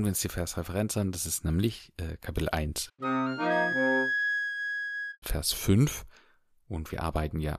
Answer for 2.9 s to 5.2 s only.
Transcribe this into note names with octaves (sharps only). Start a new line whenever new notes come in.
C3 D#6
F6
F3 A#3 D#4
G#6
C3